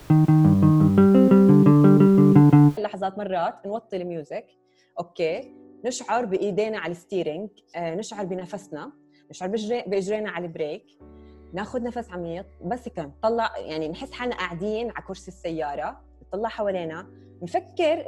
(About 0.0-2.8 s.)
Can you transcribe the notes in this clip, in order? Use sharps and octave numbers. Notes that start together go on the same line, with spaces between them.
D#3
D#3
G2
D#3
G2
G3
C4
G3
D3
D3
G3
G3
D3
D3
D3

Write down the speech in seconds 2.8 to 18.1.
اللحظات مرات نوطي ال music أوكي. نشعر بإيدينا على ال steering آه، نشعر بنفسنا نشعر بإجرينا على ال brake ناخذ نفس عميق. بس هيك نطلع يعني نحس حالنا قاعدين على كرسي السيارة نطلع حوالينا. نفكر